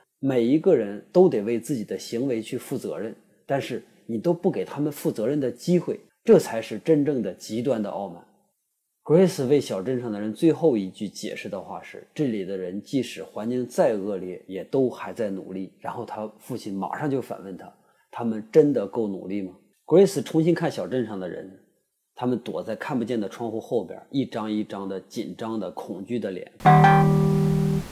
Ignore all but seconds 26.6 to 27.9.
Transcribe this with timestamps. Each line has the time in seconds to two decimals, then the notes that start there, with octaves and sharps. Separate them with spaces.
26.65 D#2 D#3 G3 F#5
26.84 G5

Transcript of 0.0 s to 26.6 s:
每一个人都得为自己的行为去负责任，但是你都不给他们负责任的机会，这才是真正的极端的傲慢。Grace 为小镇上的人最后一句解释的话是：“这里的人即使环境再恶劣，也都还在努力。”然后他父亲马上就反问他：“他们真的够努力吗？”Grace 重新看小镇上的人。他们躲在看不见的窗户后边，一张一张的紧张的、恐惧的脸。